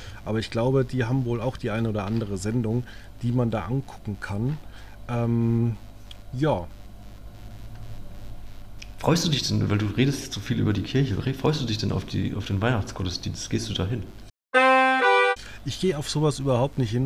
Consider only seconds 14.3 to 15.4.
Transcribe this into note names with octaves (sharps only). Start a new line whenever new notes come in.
C4 C5
G4 B4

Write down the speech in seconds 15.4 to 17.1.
Ich gehe auf sowas überhaupt nicht hin.